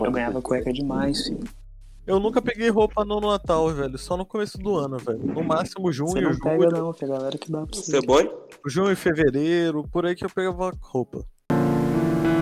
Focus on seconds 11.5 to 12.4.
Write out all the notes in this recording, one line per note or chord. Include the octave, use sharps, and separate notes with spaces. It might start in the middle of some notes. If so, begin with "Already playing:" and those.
Already playing: A#2 D3 F3 A#3 C#4
E3
E3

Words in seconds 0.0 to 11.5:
Eu pra ganhava cueca demais, filho. Eu nunca peguei roupa no Natal, velho. Só no começo do ano, velho. No máximo junho, Você não julho, pega, não, que a galera que dá pra Você você. é boy? junho e fevereiro, por aí que eu pegava roupa.